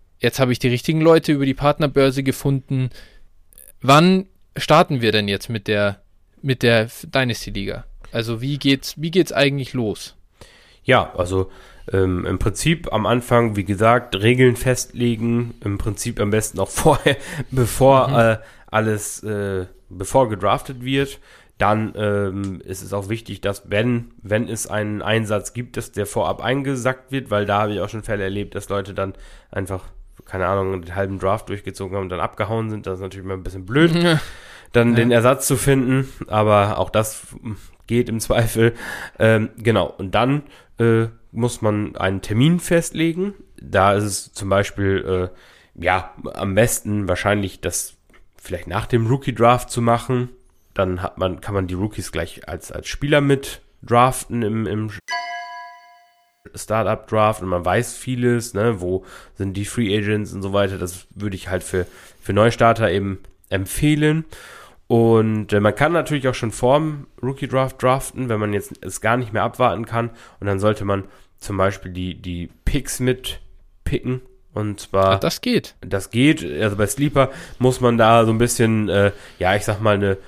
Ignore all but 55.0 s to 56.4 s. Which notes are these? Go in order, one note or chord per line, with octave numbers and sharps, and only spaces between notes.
F5 B5 G#6 B6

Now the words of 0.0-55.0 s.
Jetzt habe ich die richtigen Leute über die Partnerbörse gefunden. Wann starten wir denn jetzt mit der, mit der Dynasty Liga? Also wie geht's, wie geht's eigentlich los? Ja, also ähm, im Prinzip am Anfang, wie gesagt, Regeln festlegen, im Prinzip am besten auch vorher, bevor mhm. äh, alles, äh, bevor gedraftet wird. Dann ähm, ist es auch wichtig, dass wenn, wenn es einen Einsatz gibt, dass der vorab eingesackt wird, weil da habe ich auch schon Fälle erlebt, dass Leute dann einfach, keine Ahnung, den halben Draft durchgezogen haben und dann abgehauen sind. Das ist natürlich mal ein bisschen blöd, dann ja. den Ersatz zu finden, aber auch das geht im Zweifel. Ähm, genau, und dann äh, muss man einen Termin festlegen. Da ist es zum Beispiel, äh, ja, am besten wahrscheinlich das vielleicht nach dem Rookie-Draft zu machen. Dann hat man, kann man die Rookies gleich als, als Spieler mit draften im, im